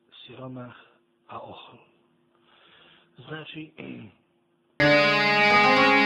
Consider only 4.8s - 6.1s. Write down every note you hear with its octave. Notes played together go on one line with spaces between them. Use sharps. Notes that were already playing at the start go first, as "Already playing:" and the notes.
Already playing: D3 G#3 D4
B3
C4
C#4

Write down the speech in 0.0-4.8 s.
siromah, a ohol. Znači,